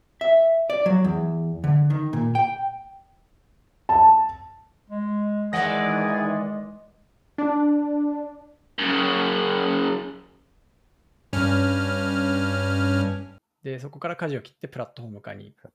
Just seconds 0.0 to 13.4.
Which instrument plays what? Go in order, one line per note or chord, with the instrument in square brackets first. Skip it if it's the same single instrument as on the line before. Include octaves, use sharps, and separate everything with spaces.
[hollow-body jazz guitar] E5
D5
F#3
E2
D3
D#3
A#2
G5
[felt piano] A5
[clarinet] G#3
[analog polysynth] D#3 E3 D5 [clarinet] G#3 [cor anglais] G#4 [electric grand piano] F#5 A#6
[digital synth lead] D4
[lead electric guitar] F#2 C#3
[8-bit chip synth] G2 C#4 F6